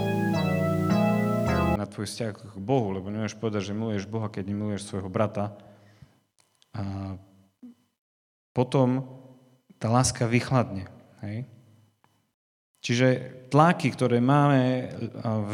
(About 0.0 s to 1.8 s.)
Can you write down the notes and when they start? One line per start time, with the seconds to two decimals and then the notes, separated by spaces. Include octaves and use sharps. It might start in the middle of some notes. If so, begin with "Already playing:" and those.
Already playing: A2 E3 G3 G#5
0.33 G2 D#3 F#3 E5
0.89 A#2 F3 G#3 E5
1.46 E2 C3 F3 G#3 E5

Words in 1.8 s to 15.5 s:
na tvoj vzťah k Bohu, lebo nemôžeš povedať, že miluješ Boha, keď nemiluješ svojho brata. A potom tá láska vychladne. Hej? Čiže tlaky, ktoré máme v